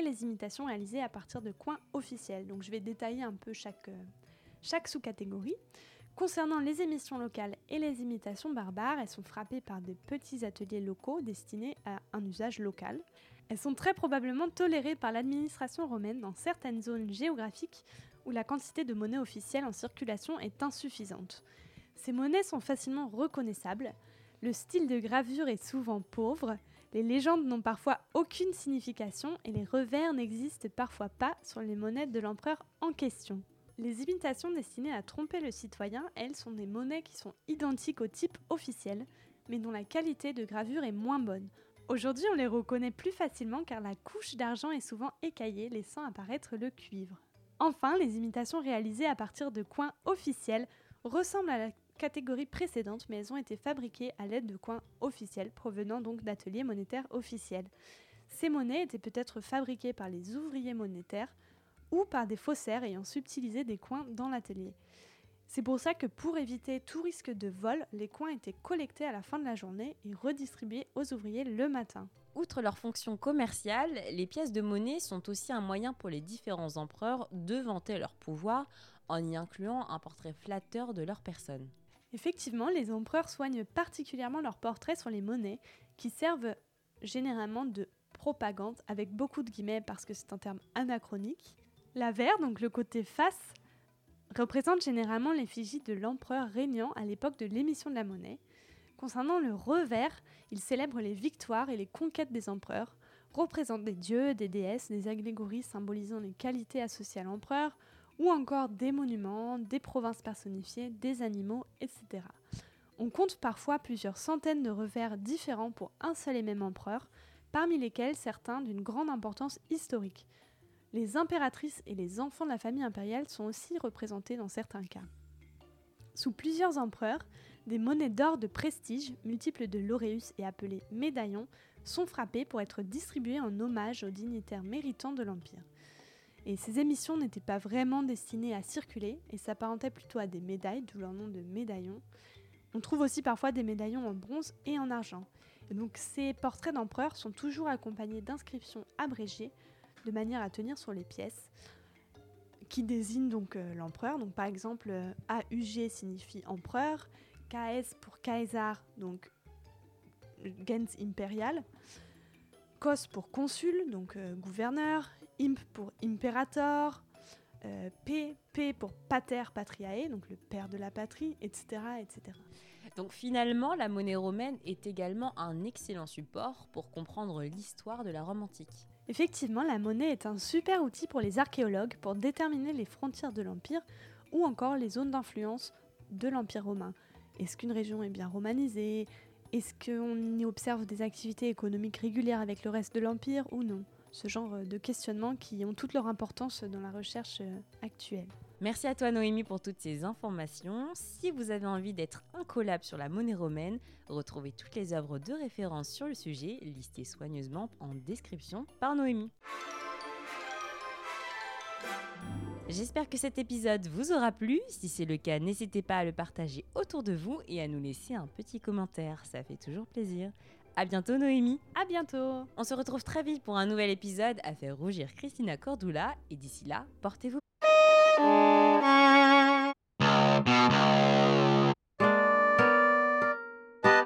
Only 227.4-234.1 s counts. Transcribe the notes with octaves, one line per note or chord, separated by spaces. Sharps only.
D#5
G#3 D4
C#4 C#6
C#2
B2
C#2
G#3 A#3 D4 D5
B3 A#4 C#5
A#4
B3 G4 B4 D#5 A5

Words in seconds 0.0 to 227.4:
les imitations réalisées à partir de coins officiels. Donc je vais détailler un peu chaque, euh, chaque sous-catégorie. Concernant les émissions locales et les imitations barbares, elles sont frappées par des petits ateliers locaux destinés à un usage local. Elles sont très probablement tolérées par l'administration romaine dans certaines zones géographiques où la quantité de monnaie officielle en circulation est insuffisante. Ces monnaies sont facilement reconnaissables, le style de gravure est souvent pauvre, les légendes n'ont parfois aucune signification et les revers n'existent parfois pas sur les monnaies de l'empereur en question. Les imitations destinées à tromper le citoyen, elles, sont des monnaies qui sont identiques au type officiel, mais dont la qualité de gravure est moins bonne. Aujourd'hui, on les reconnaît plus facilement car la couche d'argent est souvent écaillée, laissant apparaître le cuivre. Enfin, les imitations réalisées à partir de coins officiels ressemblent à la catégorie précédente, mais elles ont été fabriquées à l'aide de coins officiels, provenant donc d'ateliers monétaires officiels. Ces monnaies étaient peut-être fabriquées par les ouvriers monétaires, ou par des faussaires ayant subtilisé des coins dans l'atelier. C'est pour ça que pour éviter tout risque de vol, les coins étaient collectés à la fin de la journée et redistribués aux ouvriers le matin. Outre leur fonction commerciale, les pièces de monnaie sont aussi un moyen pour les différents empereurs de vanter leur pouvoir en y incluant un portrait flatteur de leur personne. Effectivement, les empereurs soignent particulièrement leurs portraits sur les monnaies qui servent généralement de propagande avec beaucoup de guillemets parce que c'est un terme anachronique L'avers, donc le côté face, représente généralement l'effigie de l'empereur régnant à l'époque de l'émission de la monnaie. Concernant le revers, il célèbre les victoires et les conquêtes des empereurs, représente des dieux, des déesses, des allégories symbolisant les qualités associées à l'empereur, ou encore des monuments, des provinces personnifiées, des animaux, etc. On compte parfois plusieurs centaines de revers différents pour un seul et même empereur, parmi lesquels certains d'une grande importance historique. Les impératrices et les enfants de la famille impériale sont aussi représentés dans certains cas. Sous plusieurs empereurs, des monnaies d'or de prestige, multiples de l'auréus et appelées médaillons, sont frappées pour être distribuées en hommage aux dignitaires méritants de l'Empire. Et ces émissions n'étaient pas vraiment destinées à circuler et s'apparentaient plutôt à des médailles, d'où leur nom de médaillons. On trouve aussi parfois des médaillons en bronze et en argent. Donc ces portraits d'empereurs sont toujours accompagnés d'inscriptions abrégées de manière à tenir sur les pièces qui désignent donc euh, l'empereur. Donc par exemple, euh, AUG signifie empereur, KS pour Kaiser, donc gens impérial, COS pour consul, donc euh, gouverneur, IMP pour imperator, P, P pour pater patriae, donc le père de la patrie, etc., etc. Donc finalement, la monnaie romaine est également un excellent support pour comprendre l'histoire de la Rome antique. Effectivement, la monnaie est un super outil pour les archéologues pour déterminer les frontières de l'Empire ou encore les zones d'influence de l'Empire romain. Est-ce qu'une région est bien romanisée? Est-ce qu'on y observe des activités économiques régulières avec le reste de l'Empire ou non? Ce genre de questionnements qui ont toute leur importance dans la recherche actuelle. Merci à toi Noémie pour toutes ces informations. Si vous avez envie d'être un collab sur la monnaie romaine, retrouvez toutes les œuvres de référence sur le sujet listées soigneusement en description par Noémie. J'espère que cet épisode vous aura plu. Si c'est le cas, n'hésitez pas à le partager autour de vous et à nous laisser un petit commentaire. Ça fait toujours plaisir. À bientôt Noémie. À bientôt. On se retrouve très vite pour un nouvel épisode à faire rougir Christina Cordula et d'ici là, portez-vous